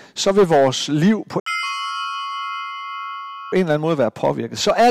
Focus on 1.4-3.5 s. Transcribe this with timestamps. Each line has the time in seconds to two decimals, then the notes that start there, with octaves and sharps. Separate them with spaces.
1.46 E6 F6 C7 D#7
1.63 C#6